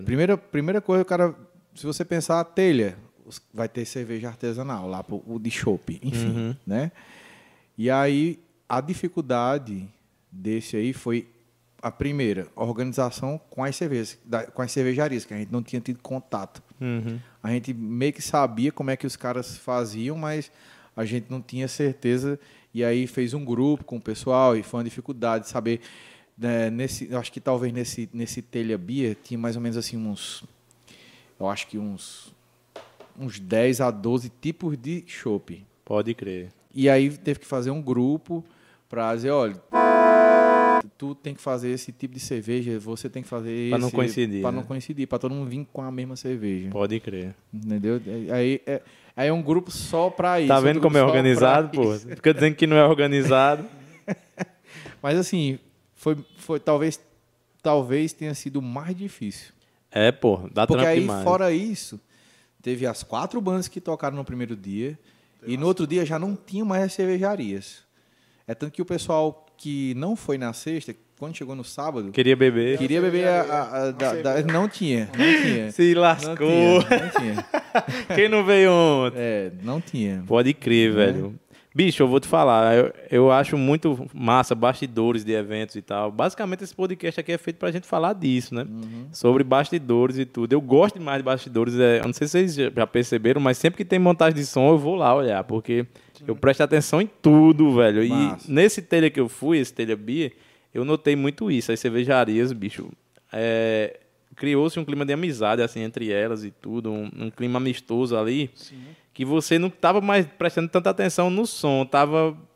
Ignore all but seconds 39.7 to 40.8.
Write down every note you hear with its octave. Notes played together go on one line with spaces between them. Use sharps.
A3 B3 E4 F4 B4